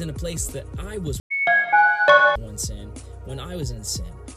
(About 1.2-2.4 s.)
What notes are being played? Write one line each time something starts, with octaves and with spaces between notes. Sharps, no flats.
C#7
F5 G#6
G#5 F#6
D5 C#6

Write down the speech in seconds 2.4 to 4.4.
once in when I was in sin.